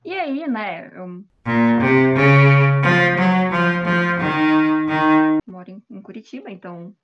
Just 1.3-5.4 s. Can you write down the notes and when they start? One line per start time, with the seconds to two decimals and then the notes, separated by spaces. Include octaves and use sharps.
1.46 A#2
1.80 C3
2.15 C#3
2.82 F3
3.17 F#3
3.51 F3
3.85 F3
4.20 D#3
4.88 D#3